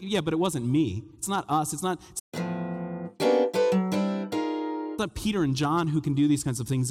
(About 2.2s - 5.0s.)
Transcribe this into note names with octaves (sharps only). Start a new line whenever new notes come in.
E2 A2 D#3 F3
A#3 B3 C#4 D4 F#4 G4
E4 G4 A4 B4 C5
F#3
G3 C4 D4 E4
D#4 F4 G#4 A#4 D5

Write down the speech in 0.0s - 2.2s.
yeah, but it wasn't me. It's not us. It's not, it's